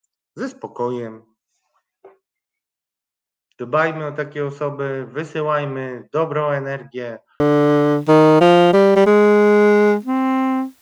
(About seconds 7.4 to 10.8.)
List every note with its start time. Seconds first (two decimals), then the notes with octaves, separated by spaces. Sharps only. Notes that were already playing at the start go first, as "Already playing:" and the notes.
Already playing: D3
8.08 D#3
8.41 F3
8.74 G3
8.96 G3
9.07 G#3
10.05 C4